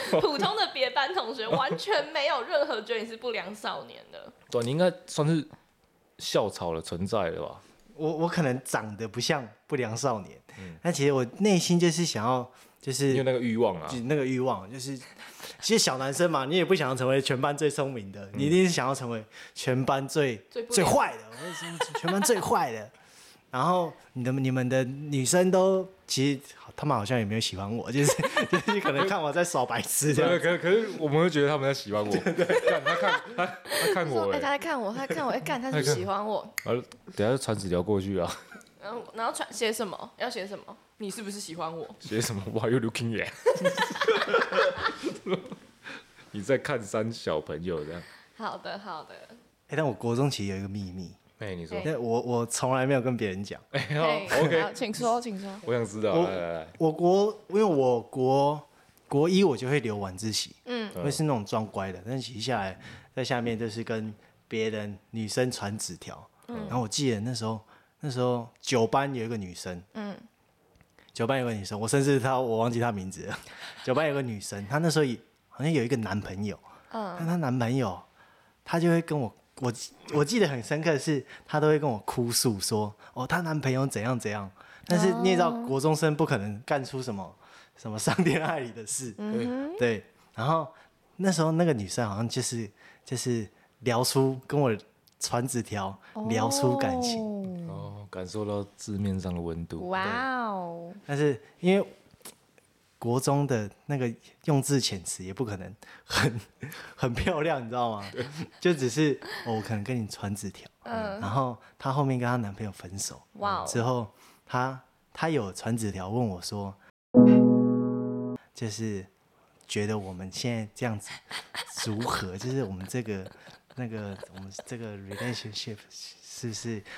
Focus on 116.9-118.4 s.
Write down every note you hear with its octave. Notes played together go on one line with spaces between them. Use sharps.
B2 G#3 B3